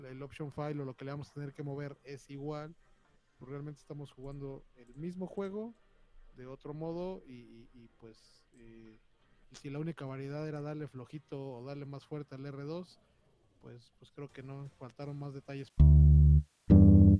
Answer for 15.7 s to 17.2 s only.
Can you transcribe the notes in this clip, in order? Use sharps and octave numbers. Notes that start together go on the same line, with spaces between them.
D2
E2 G2